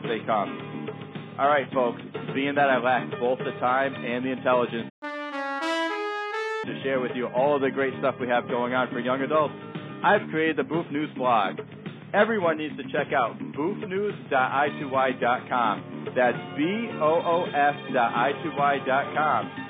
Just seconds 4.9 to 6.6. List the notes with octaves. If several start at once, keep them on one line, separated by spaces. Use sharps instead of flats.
D4
C#4
E4
G#4
A4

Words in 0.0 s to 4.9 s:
they come. All right, folks, being that I lack both the time and the intelligence